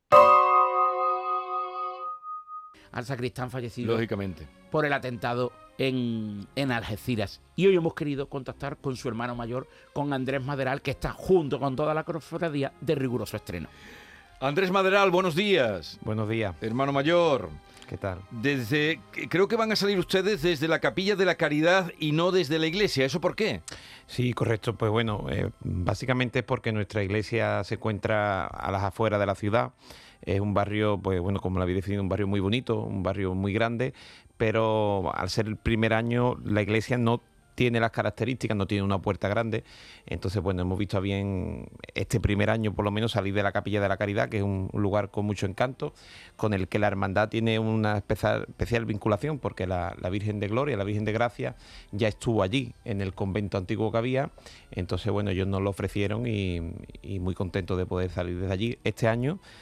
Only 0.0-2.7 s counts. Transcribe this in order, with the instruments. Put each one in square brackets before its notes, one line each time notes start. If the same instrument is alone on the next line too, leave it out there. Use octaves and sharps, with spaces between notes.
[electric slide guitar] F#4 [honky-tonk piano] C5 B5 C6 [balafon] D5 [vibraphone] D#6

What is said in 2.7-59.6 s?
al sacristán fallecido Lógicamente. por el atentado en, en Algeciras. Y hoy hemos querido contactar con su hermano mayor, con Andrés Maderal, que está junto con toda la cofradía de riguroso estreno. Andrés Maderal, buenos días. Buenos días, Hermano mayor. ¿Qué tal? Desde creo que van a salir ustedes desde la Capilla de la Caridad y no desde la iglesia. ¿Eso por qué? Sí, correcto. Pues bueno, eh, básicamente es porque nuestra iglesia se encuentra a las afueras de la ciudad. Es un barrio, pues bueno, como lo habéis definido, un barrio muy bonito, un barrio muy grande, pero al ser el primer año, la iglesia no tiene las características, no tiene una puerta grande. Entonces, bueno, hemos visto bien este primer año, por lo menos, salir de la Capilla de la Caridad, que es un lugar con mucho encanto, con el que la hermandad tiene una especial, vinculación, porque la, la Virgen de Gloria, la Virgen de Gracia, ya estuvo allí, en el convento antiguo que había. Entonces, bueno, ellos nos lo ofrecieron y, muy contentos de poder salir desde allí este año,